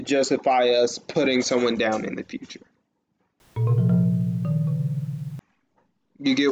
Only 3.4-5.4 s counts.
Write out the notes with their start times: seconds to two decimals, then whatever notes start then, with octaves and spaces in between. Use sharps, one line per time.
3.56 A#2
3.67 C3
3.78 F3
3.89 F3
4.45 D#3
4.67 C#3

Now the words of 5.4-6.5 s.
You get